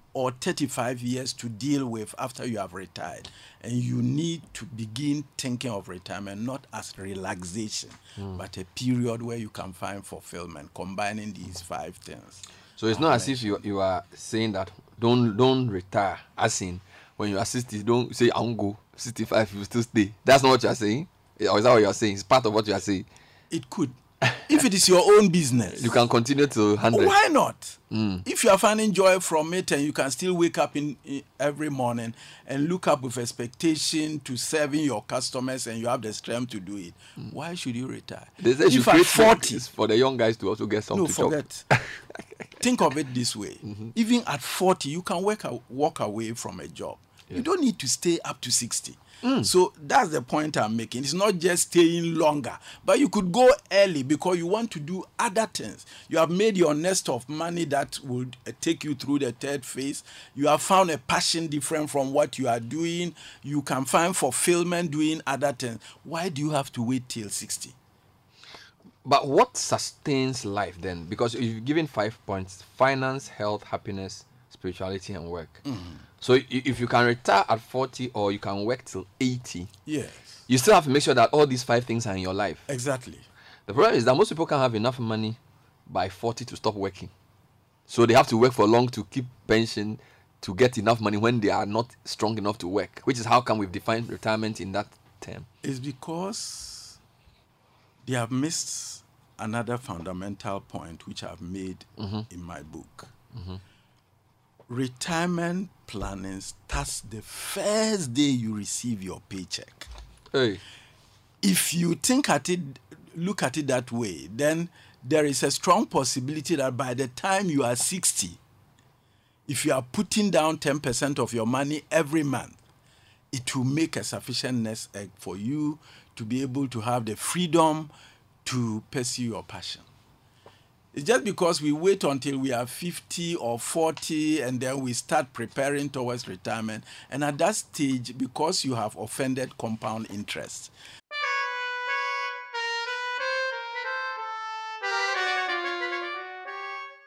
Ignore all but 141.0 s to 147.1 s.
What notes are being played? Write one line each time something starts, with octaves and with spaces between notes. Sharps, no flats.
D5
B4 C#5
C#5
A#4
B4
C5 C#5
A#4
B4
A4 C5
A4
G4 B4
A#4
B4
C5
F#4 D5
D5
C#5
F4 D5
C#5
B4
C#5
D5
F#4
G4 C#5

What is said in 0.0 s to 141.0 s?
or 35 years to deal with after you have retired. And you need to begin thinking of retirement not as relaxation, hmm. but a period where you can find fulfillment, combining these five things. So it's not as if you you are saying that don't don't retire. As in when you are 60, don't say I won't go. 65, you still stay. That's not what you are saying. Or is that what you are saying? It's part of what you are saying. It could. if it is your own business, You can continue to 100. why not? Hmm. If you are finding joy from it and you can still wake up in, in every morning and look up with expectation to serving your customers and you have the strength to do it, hmm. why should you retire? They say you if at 40, for the young guys to also get something no, to forget. Think of it this way: mm-hmm. even at forty, you can work a, walk away from a job. You don't need to stay up to sixty. So that's the point I'm making. It's not just staying longer, but you could go early because you want to do other things. You have made your nest of money that will uh, take you through the third phase. You have found a passion different from what you are doing. You can find fulfillment doing other things. Why do you have to wait till 60? But what sustains life then? Because you've given five points finance, health, happiness, spirituality, and work. Mm. So if you can retire at 40 or you can work till 80, Yes, you still have to make sure that all these five things are in your life. exactly. The problem is that most people can't have enough money by 40 to stop working. So they have to work for long to keep pension to get enough money when they are not strong enough to work, which is how come we've defined retirement in that term. is because they have missed another fundamental point which I've made mm-hmm. in my book. Mm-hmm. Retirement planning starts the first day you receive your paycheck. Hey, If you think at it, look at it that way, then there is a strong possibility that by the time you are 60, if you are putting down 10% of your money every month, it will make a sufficient nest egg for you to be able to have the freedom to pursue your passion. It's just because we wait until we are 50 or 40 and then we start preparing towards retirement. And at that stage, because you have offended compound interest,